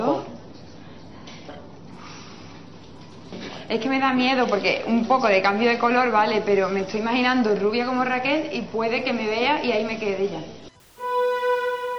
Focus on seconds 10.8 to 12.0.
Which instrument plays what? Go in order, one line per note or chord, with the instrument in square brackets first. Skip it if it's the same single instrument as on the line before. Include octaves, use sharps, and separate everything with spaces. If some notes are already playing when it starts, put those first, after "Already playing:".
[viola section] B4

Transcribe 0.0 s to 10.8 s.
poco. Es que me da miedo porque un poco de cambio de color, vale, pero me estoy imaginando rubia como Raquel y puede que me vea y ahí me quede ya.